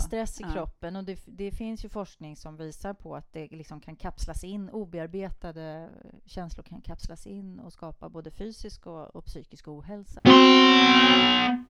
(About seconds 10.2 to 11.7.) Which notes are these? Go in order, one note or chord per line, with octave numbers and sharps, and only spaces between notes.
B3 C4 F#4 C6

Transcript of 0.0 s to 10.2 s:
stress i ja. kroppen och det, det, finns ju forskning som visar på att det liksom kan kapslas in obearbetade känslor kan kapslas in och skapa både fysisk och, och psykisk ohälsa.